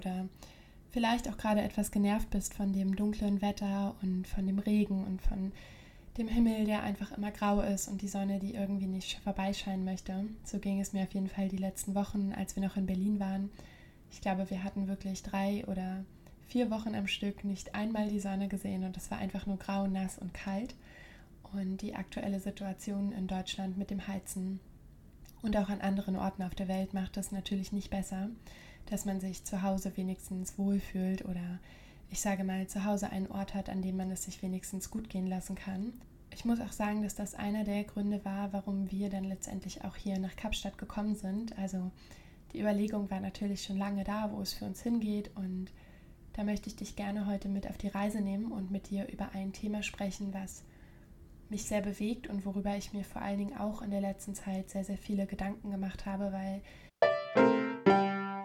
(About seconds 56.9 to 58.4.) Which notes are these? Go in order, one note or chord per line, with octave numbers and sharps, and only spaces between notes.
D5 E5
A3 C4 A#4
G3 G5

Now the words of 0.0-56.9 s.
oder vielleicht auch gerade etwas genervt bist von dem dunklen Wetter und von dem Regen und von dem Himmel, der einfach immer grau ist und die Sonne, die irgendwie nicht vorbeischeinen möchte. So ging es mir auf jeden Fall die letzten Wochen, als wir noch in Berlin waren. Ich glaube, wir hatten wirklich drei oder vier Wochen am Stück nicht einmal die Sonne gesehen und es war einfach nur grau, nass und kalt. Und die aktuelle Situation in Deutschland mit dem Heizen und auch an anderen Orten auf der Welt macht es natürlich nicht besser, dass man sich zu Hause wenigstens wohlfühlt oder ich sage mal zu Hause einen Ort hat, an dem man es sich wenigstens gut gehen lassen kann. Ich muss auch sagen, dass das einer der Gründe war, warum wir dann letztendlich auch hier nach Kapstadt gekommen sind. Also die Überlegung war natürlich schon lange da, wo es für uns hingeht und da möchte ich dich gerne heute mit auf die Reise nehmen und mit dir über ein Thema sprechen, was mich sehr bewegt und worüber ich mir vor allen Dingen auch in der letzten Zeit sehr, sehr viele Gedanken gemacht habe, weil